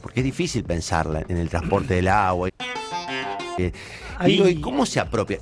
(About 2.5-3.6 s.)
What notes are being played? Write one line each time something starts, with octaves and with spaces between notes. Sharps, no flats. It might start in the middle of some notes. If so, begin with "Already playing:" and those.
B3
A4
F3
C3
G2
F4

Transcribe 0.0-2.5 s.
Porque es difícil pensarla en el transporte del agua.